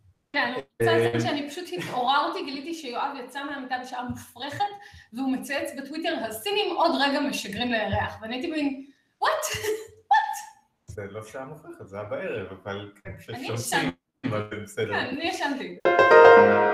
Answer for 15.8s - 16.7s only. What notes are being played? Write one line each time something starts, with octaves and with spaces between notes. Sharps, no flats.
F4 C5
C5
F4 A#4 D#5
C5 F5
G#2